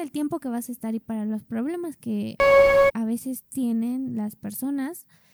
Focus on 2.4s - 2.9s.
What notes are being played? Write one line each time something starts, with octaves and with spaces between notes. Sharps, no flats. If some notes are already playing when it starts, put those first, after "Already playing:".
Already playing: C#5